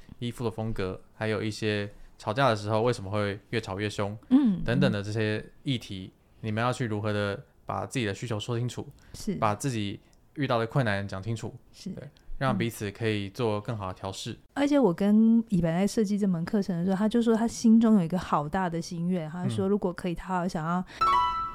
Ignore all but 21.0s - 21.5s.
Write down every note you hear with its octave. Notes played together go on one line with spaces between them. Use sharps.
E6
C#6
B5